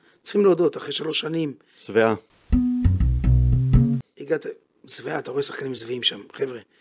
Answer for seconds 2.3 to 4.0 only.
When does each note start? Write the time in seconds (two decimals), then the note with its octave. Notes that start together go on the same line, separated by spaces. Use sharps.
2.52 B3
2.84 F#2
3.00 B1
3.24 B1
3.52 C3
3.73 C#3 A#3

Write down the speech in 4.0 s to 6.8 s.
הגעת, שבע, אתה רואה שחקנים שבעים שם, חבר'ה.